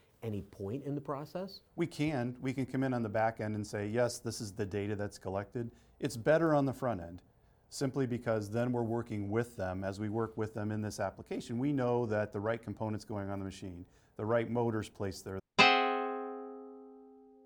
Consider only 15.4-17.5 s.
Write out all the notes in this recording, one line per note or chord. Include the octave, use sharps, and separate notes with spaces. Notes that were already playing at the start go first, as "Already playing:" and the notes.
C4 G#4 C5 E5 F#5